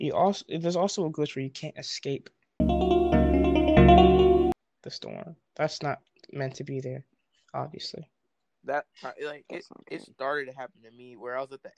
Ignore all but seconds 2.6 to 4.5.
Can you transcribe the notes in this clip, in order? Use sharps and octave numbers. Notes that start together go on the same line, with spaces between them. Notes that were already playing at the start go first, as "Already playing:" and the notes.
Already playing: C#2 C#3 F#3 A#3 D#4
F4
F#4
F4
C#2 C#3 F#3 A#3 D#4
C#4
F4
D#4
D#4
C#2 C#3 F#3 A#3 F4
F4
F#4
F#4